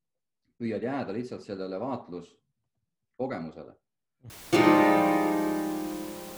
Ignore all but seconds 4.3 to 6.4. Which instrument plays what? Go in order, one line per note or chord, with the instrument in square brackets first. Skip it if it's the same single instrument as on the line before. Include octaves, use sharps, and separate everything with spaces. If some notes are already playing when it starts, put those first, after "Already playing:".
[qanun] F3 G3 G#3 D#4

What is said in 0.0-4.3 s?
püüad jääda lihtsalt sellele vaatluskogemusele mm.